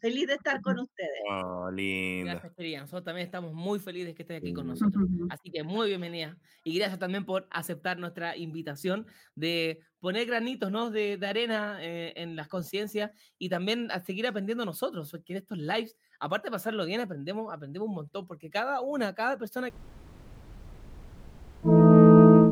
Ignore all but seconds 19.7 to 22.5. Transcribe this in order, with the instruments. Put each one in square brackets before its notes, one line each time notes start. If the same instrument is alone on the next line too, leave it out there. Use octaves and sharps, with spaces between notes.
[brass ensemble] E3 A3 D#4